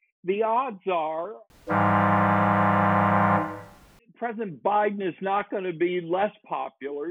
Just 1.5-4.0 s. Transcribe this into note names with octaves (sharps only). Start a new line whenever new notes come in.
G#2 E3 F3 G3